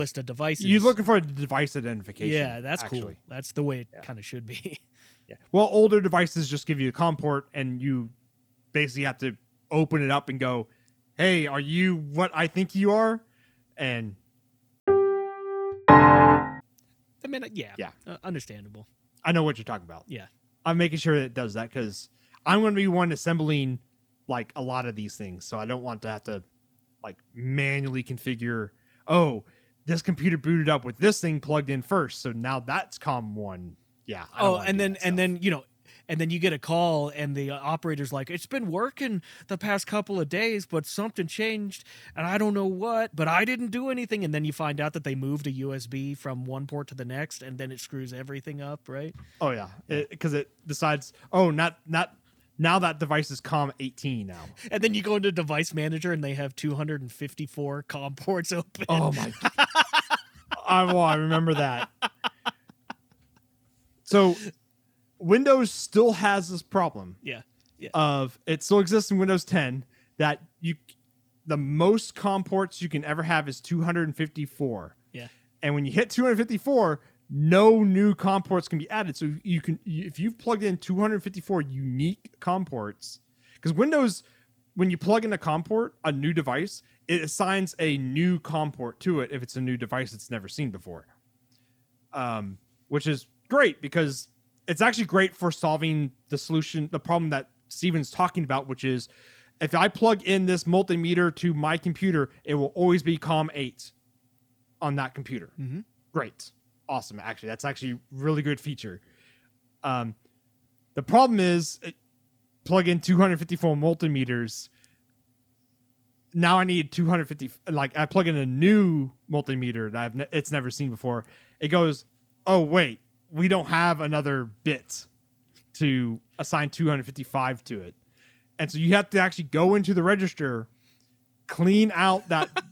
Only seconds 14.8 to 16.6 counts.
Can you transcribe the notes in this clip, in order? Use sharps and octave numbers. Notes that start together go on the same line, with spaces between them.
G4
F1 D3 G#5 C6 A#6